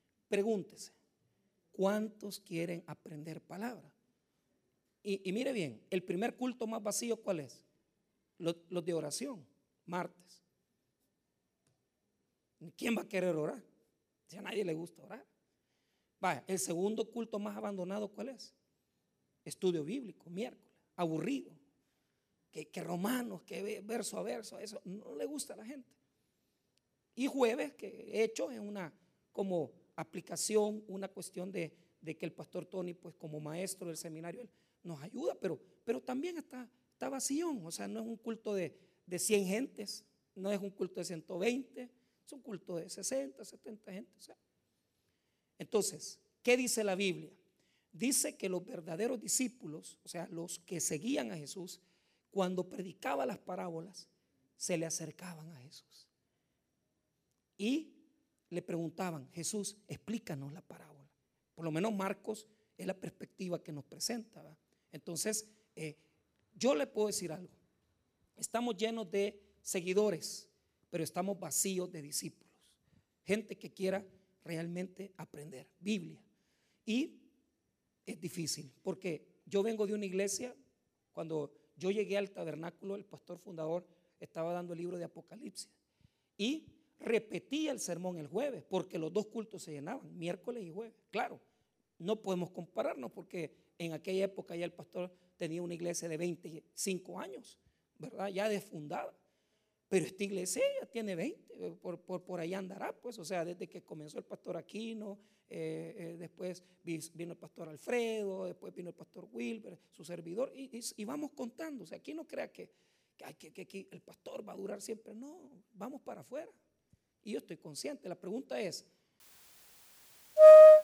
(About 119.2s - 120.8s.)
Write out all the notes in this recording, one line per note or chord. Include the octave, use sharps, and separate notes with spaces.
D#5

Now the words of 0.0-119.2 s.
Pregúntese, ¿cuántos quieren aprender palabra? Y, mire bien, el primer culto más vacío, ¿cuál es? Los, de oración, martes. ¿Quién va a querer orar? Si a nadie le gusta orar. Vaya, el segundo culto más abandonado, ¿cuál es? Estudio bíblico, miércoles, aburrido. Que, romanos, que verso a verso, eso no le gusta a la gente. Y jueves, que he hecho en una como aplicación, una cuestión de, que el pastor Tony, pues como maestro del seminario, nos ayuda, pero, pero también está, está vacío. O sea, no es un culto de, de 100 gentes, no es un culto de 120, es un culto de 60, 70 gentes. Entonces, ¿qué dice la Biblia? Dice que los verdaderos discípulos, o sea, los que seguían a Jesús, cuando predicaba las parábolas, se le acercaban a Jesús. Y le preguntaban, Jesús, explícanos la parábola. Por lo menos Marcos es la perspectiva que nos presenta. Entonces, eh, yo le puedo decir algo. Estamos llenos de seguidores, pero estamos vacíos de discípulos. Gente que quiera realmente aprender Biblia. Y es difícil, porque yo vengo de una iglesia, cuando yo llegué al tabernáculo, el pastor fundador estaba dando el libro de Apocalipsis. Y repetía el sermón el jueves, porque los dos cultos se llenaban, miércoles y jueves. Claro, no podemos compararnos porque en aquella época ya el pastor tenía una iglesia de 25 años, ¿verdad? Ya desfundada. Pero esta iglesia ya tiene 20, por, por, ahí andará, pues, o sea, desde que comenzó el pastor Aquino, eh, eh, después vino el pastor Alfredo, después vino el pastor Wilber, su servidor, y, vamos contando. O sea, aquí no crea que, que, que el pastor va a durar siempre, no, vamos para afuera. Y yo estoy consciente. La pregunta es,